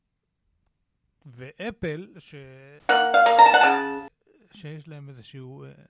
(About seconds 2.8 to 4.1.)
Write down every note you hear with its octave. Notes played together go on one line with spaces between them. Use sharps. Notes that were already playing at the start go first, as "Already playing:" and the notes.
A#3 F#5
F5
A#3
A#5
A5
F#5
C#3 A5